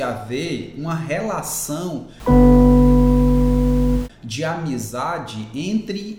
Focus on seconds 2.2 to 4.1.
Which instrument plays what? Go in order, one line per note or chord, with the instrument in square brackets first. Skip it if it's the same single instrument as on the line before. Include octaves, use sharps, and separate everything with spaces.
[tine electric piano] G1 D3 B3 B4 B5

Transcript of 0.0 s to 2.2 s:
haver uma relação